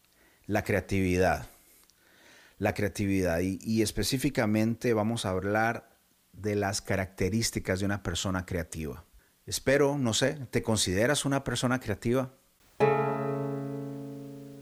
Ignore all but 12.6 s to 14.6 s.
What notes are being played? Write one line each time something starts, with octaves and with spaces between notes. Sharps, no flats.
C#3 A3